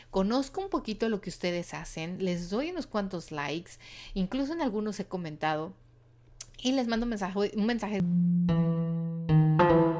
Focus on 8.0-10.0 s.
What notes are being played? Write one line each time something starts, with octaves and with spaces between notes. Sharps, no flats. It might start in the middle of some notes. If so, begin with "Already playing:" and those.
Already playing: F3
E3
D#3
F3
E3